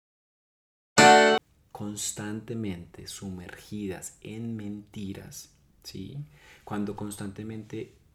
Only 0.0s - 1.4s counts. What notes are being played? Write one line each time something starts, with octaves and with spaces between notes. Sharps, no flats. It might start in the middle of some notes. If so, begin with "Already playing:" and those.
A3 D4 F#4 A4 F#5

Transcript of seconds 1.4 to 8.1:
constantemente sumergidas en mentiras, ¿sí? Cuando constantemente